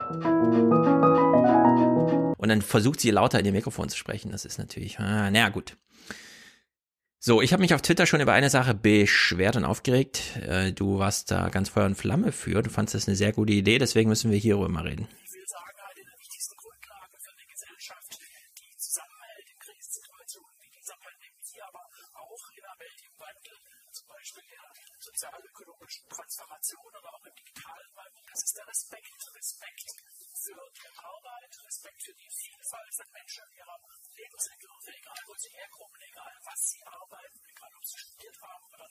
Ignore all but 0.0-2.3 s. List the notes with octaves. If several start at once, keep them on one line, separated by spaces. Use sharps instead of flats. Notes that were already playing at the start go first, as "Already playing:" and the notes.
Already playing: E6
E3
E4
A#2
A#3
E3 D#6
C#4
E3 D#6
C#4 B5
B2 D#5
F#5
E4
G#5
B2 A#5
D#4
E3
C#4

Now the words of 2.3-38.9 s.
Und dann versucht sie lauter in ihr Mikrofon zu sprechen. Das ist natürlich, ah, naja, gut. So, ich habe mich auf Twitter schon über eine Sache beschwert und aufgeregt. Äh, du warst da ganz Feuer und Flamme für. Du fandest das eine sehr gute Idee, deswegen müssen wir hierüber mal reden. sozialökologischen Transformation, aber auch im digitalen Wandel. Das ist der Respekt. Respekt für die Arbeit, Respekt für die Vielfalt von Menschen in ihrer Lebensentwürfe, egal wo sie herkommen, egal was sie arbeiten, egal ob sie studiert haben oder